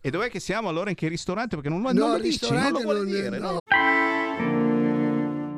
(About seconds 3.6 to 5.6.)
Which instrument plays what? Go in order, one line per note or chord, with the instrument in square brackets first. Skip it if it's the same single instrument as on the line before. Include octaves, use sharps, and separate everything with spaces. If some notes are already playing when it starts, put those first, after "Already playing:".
[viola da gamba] C#4 E4 A4 [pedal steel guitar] G5 B5 C6
[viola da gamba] F2 D3 [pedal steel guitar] A#3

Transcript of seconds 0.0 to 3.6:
E dov'è che siamo allora? In che ristorante? Perché non lo, No, non lo dici, non lo vuole non- dire, non lo no,